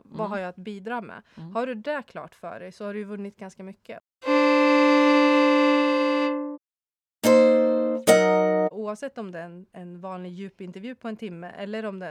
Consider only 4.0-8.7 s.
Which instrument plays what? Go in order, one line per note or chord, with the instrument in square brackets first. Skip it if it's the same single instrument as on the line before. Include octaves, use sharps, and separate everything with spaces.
[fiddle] D4 C5
[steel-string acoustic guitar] A#3 D#4 A4 C5
F#3 D#4 A#4 D#5 F#5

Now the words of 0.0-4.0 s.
Vad har jag att bidra med? Mm. Har du det klart för dig så har du vunnit ganska mycket.